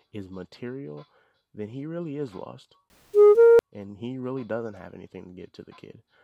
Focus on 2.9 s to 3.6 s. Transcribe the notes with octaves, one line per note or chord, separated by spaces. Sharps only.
G#4
A#4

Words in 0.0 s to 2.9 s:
is material, then he really is lost